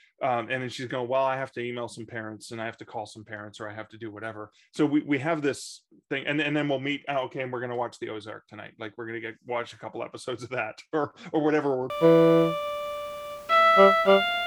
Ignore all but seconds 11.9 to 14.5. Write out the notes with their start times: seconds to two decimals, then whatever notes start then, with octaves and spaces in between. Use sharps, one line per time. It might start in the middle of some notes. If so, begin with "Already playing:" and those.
Already playing: D5
12.02 E3
13.49 E5
13.78 G3
14.07 G3 F5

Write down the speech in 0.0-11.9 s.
um, and then she's going, well, I have to email some parents and I have to call some parents or I have to do whatever. So we, we have this thing and, and then we'll meet. Oh, okay. And we're going to watch the Ozark tonight. Like we're going to get watch a couple episodes of that or, or whatever we're